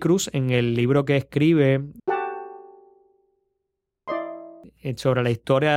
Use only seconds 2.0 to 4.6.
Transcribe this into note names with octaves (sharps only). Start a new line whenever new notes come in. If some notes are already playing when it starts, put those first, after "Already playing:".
F#4 G4 A4 F#5 A5
E4 D5 D#5 C6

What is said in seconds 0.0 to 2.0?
Cruz, en el libro que escribe